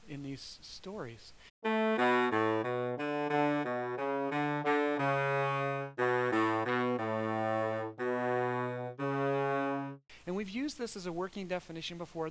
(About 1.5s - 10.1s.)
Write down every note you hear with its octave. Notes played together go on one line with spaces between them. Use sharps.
A3
B2
A2
B2
D3
D3
B2
C#3
D3
D3
C#3
B2
A2
B2
A2
B2
C#3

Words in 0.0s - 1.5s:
in these stories.